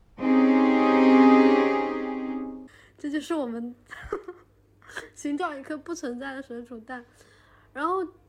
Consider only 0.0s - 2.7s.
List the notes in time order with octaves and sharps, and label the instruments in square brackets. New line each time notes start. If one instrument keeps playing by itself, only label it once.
[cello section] C4 C#4 D#4 G4 G#4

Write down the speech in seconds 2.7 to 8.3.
这就是我们寻找一颗不存在的水煮蛋。然后